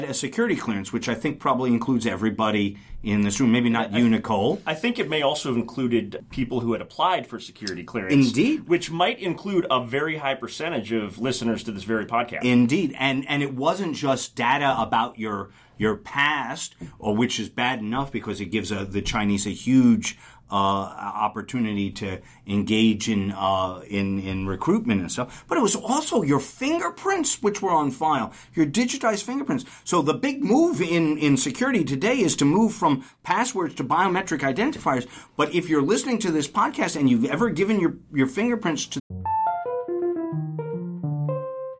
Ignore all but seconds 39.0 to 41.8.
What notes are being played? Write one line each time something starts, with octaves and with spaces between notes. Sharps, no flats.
F#2
A5
F5
B4
F4
F4
E4
D#3
A#4
F3
D3
C5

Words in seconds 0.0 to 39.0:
a security clearance, which I think probably includes everybody in this room. Maybe not you, Nicole. I think it may also have included people who had applied for security clearance. Indeed. Which might include a very high percentage of listeners to this very podcast. Indeed, and and it wasn't just data about your your past, or which is bad enough because it gives a, the Chinese a huge uh, opportunity to engage in uh, in in recruitment and stuff. But it was also your fingerprints, which were on file, your digitized fingerprints. So the big move in in security today is to move from passwords to biometric identifiers. But if you're listening to this podcast and you've ever given your your fingerprints to